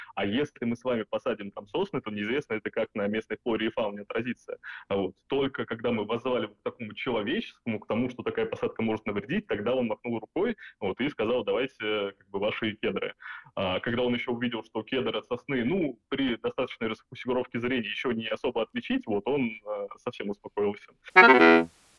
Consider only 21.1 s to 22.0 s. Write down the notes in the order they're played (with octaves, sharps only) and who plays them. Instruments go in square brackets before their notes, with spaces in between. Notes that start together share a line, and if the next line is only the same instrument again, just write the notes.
[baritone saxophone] F#3
A#3
C3
B2
E2